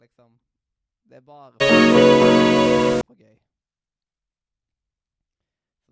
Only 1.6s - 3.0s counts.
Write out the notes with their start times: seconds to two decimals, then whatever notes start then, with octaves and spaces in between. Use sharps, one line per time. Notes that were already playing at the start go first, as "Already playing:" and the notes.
Already playing: C#3 C#5 D#5
1.69 F#3 A#3 D#4
1.94 C#3 B4 C#5
2.20 F#3 A#3 D#4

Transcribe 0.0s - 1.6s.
liksom Det er bare